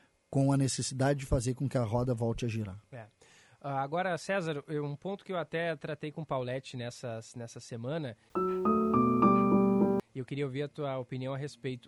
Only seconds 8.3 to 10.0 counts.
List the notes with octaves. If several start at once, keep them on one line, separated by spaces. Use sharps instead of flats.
F#3 E6
A3 D#6
B2 D6
G3 D6
G3
G3